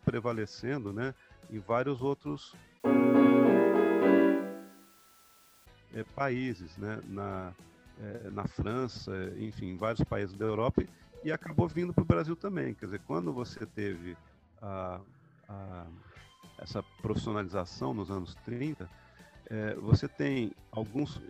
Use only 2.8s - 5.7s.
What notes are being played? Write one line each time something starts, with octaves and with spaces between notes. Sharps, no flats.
B2 A#3 C#4 G#4 C#5
B2 A#3 C#4 G#4 C#5
G3 A#3 E4 G#4
G3 A#3 E4 G#4
G3 C#4 E4 G4 B4